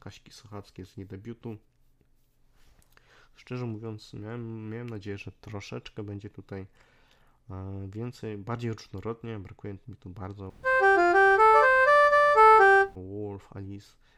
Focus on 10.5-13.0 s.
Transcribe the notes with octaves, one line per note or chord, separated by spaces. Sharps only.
C5
G4
F4
G4
A4
D5
C5
D5
D5
A4
G4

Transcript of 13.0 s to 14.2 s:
Wolf, Alice,